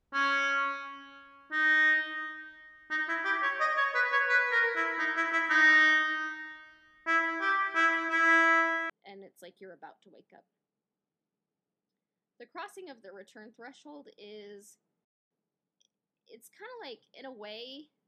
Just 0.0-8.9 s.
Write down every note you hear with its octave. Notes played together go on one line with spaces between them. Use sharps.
C#4
D#4
D#4
E4
G4
C#5
D#5
C#5
B4
C#5
B4
A#4
E4
D#4
E4
E4
D#4
E4
G4
E4
E4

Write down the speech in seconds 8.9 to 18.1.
and it's like you're about to wake up. The crossing of the return threshold is it's kind of like in a way